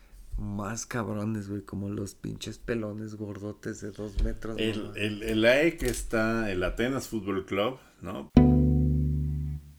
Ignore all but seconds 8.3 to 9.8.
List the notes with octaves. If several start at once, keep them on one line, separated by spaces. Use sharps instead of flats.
D2 B3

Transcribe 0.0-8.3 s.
más cabrones, güey, como los pinches pelones gordotes de dos metros. El, el, el AEC está, el Atenas Fútbol Club, ¿no?